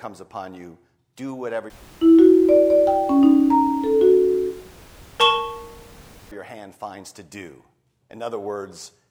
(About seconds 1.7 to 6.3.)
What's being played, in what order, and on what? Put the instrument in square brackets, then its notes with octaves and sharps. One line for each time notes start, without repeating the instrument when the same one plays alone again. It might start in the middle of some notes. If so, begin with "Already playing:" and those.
[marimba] E4
F#4
D5
D5
G5
C#4
D#4
A#5
A4
F#4
[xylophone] A#4 A5 C#6 E7 G7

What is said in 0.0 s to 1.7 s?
comes upon you, do whatever